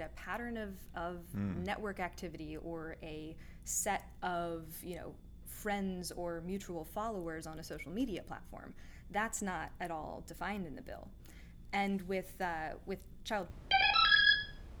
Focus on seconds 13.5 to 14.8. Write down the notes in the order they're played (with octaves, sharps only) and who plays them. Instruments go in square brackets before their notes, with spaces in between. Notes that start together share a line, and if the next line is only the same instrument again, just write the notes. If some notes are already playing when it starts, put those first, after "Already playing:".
[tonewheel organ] G5
G#5
E6
G#6
G#6